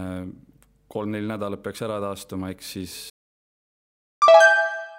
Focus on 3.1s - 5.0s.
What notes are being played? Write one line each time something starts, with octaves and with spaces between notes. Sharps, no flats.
D6
E5
G#5
G6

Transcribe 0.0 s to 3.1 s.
kolm-neli nädalat peaks ära taastuma, eks siis